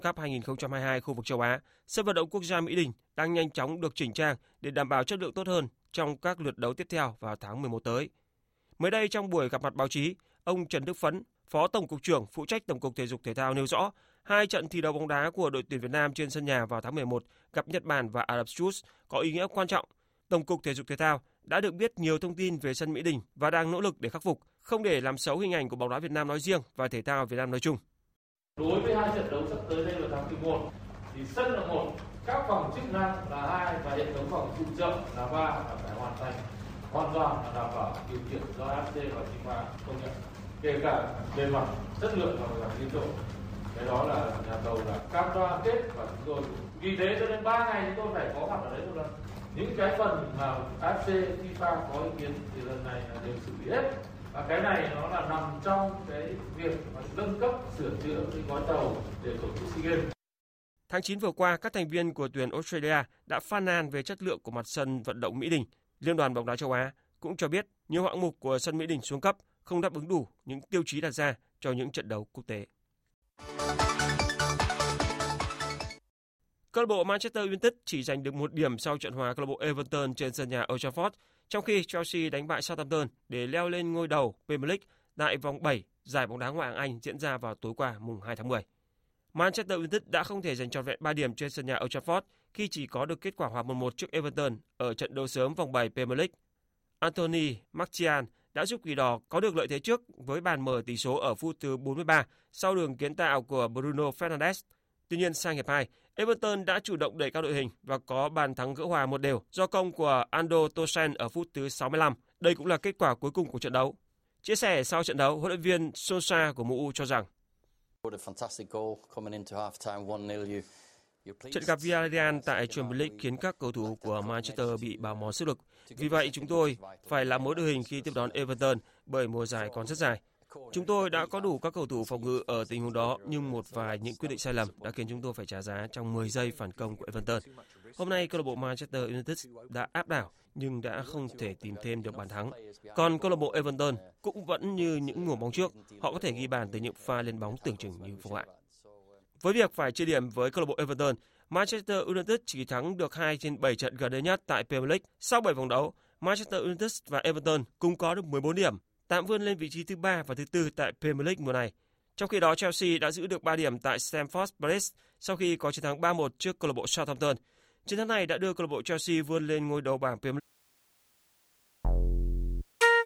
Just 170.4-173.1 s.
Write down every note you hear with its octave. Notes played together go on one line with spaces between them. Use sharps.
F1
A#4